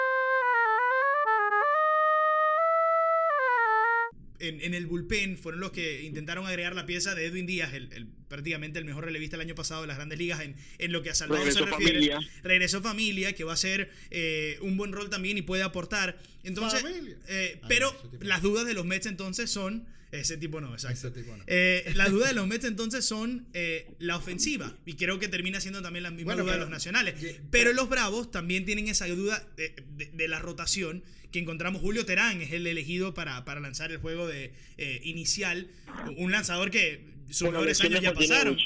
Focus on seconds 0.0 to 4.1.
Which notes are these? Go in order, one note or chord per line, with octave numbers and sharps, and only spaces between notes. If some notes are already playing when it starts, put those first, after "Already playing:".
Already playing: C5
B4
A#4
A4
B4
C5
C#5
D5
A4
G#4
G#4
D5
D#5
E5
D5
C5
B4
A#4
A4
A#4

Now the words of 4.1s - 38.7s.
en, en el bullpen fueron los que intentaron agregar la pieza de Edwin Díaz, el, el- prácticamente el mejor relevista el año pasado de las grandes ligas en, en lo que a Salvador se Regresó refiere. familia. Regresó familia, que va a ser eh, un buen rol también y puede aportar. Entonces, Familia. eh, Ah, pero las dudas de los Mets entonces son. Ese tipo no, exacto. Ese tipo no. Eh, las dudas de los Mets entonces son eh, la ofensiva. Y creo que termina siendo también la misma Bueno, duda de los nacionales. Pero los Bravos también tienen esa duda de, de- de la rotación que encontramos. Julio Terán es el elegido para, para lanzar el juego de eh, inicial. Un lanzador que sus mejores años ya pasaron.